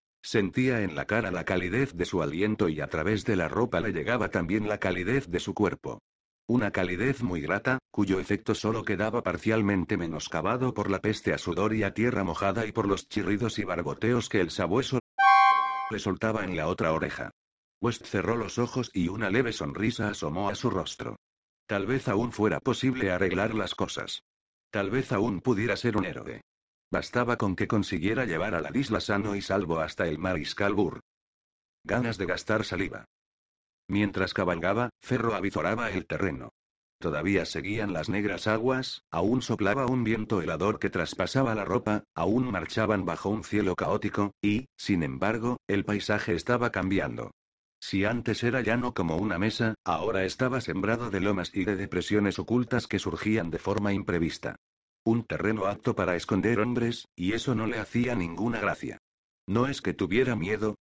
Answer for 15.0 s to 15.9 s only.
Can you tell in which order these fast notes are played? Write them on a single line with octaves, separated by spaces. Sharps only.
G5 C#6 C6